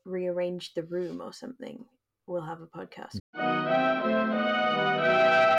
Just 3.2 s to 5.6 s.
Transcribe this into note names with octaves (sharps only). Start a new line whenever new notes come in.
D#3 F#3 B3 D#5 F#5
F#3 C4 E5 G5
F#3 A3 C4 C5 E5
E3 B3 D#5 F#5
D#3 G3 B3
F#3 B3 E5 G5